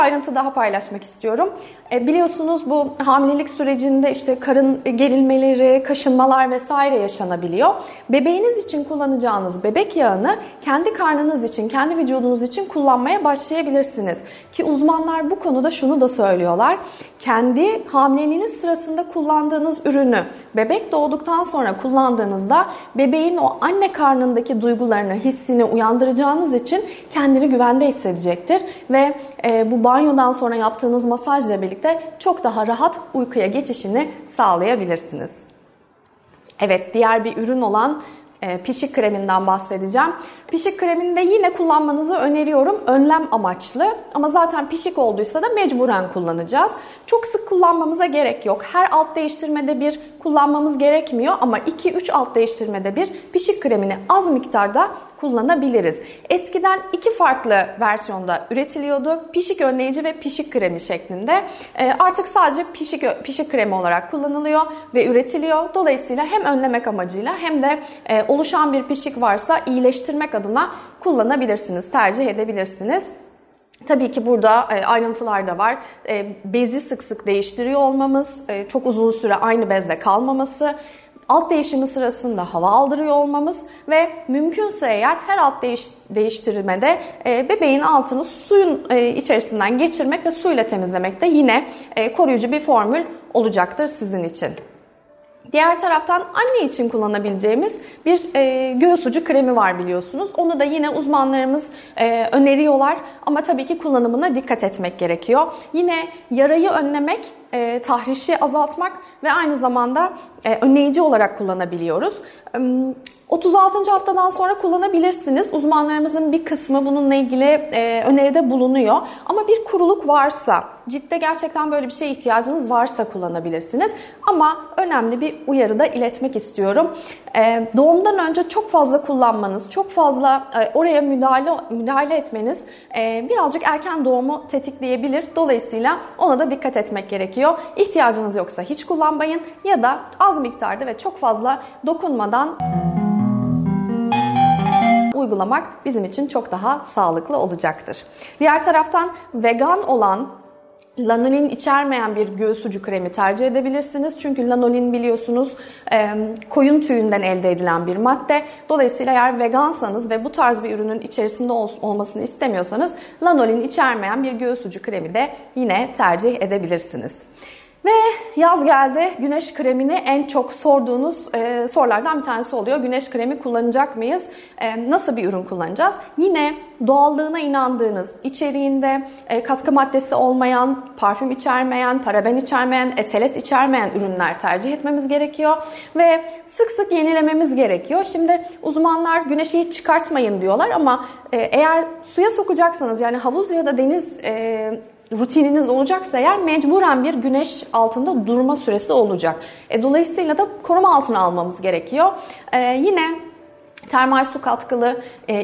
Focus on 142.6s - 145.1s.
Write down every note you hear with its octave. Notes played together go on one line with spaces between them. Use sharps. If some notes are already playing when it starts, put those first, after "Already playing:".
Already playing: E2 F#5
F3
G#3
B2
E2
G3
A#3
B2 G#5
E2 G5
G3 G5
G#5
G5
A#3 F5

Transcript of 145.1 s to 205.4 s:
uygulamak bizim için çok daha sağlıklı olacaktır. Diğer taraftan vegan olan lanolin içermeyen bir göğüs ucu kremi tercih edebilirsiniz. Çünkü lanolin biliyorsunuz koyun tüyünden elde edilen bir madde. Dolayısıyla eğer vegansanız ve bu tarz bir ürünün içerisinde olmasını istemiyorsanız lanolin içermeyen bir göğüs ucu kremi de yine tercih edebilirsiniz. Ve yaz geldi. Güneş kremini en çok sorduğunuz e, sorulardan bir tanesi oluyor. Güneş kremi kullanacak mıyız? E, nasıl bir ürün kullanacağız? Yine doğallığına inandığınız, içeriğinde e, katkı maddesi olmayan, parfüm içermeyen, paraben içermeyen, SLS içermeyen ürünler tercih etmemiz gerekiyor. Ve sık sık yenilememiz gerekiyor. Şimdi uzmanlar güneşi hiç çıkartmayın diyorlar ama e, eğer suya sokacaksanız yani havuz ya da deniz... E, rutininiz olacaksa eğer mecburen bir güneş altında durma süresi olacak. E, dolayısıyla da koruma altına almamız gerekiyor. E, yine termal su katkılı e,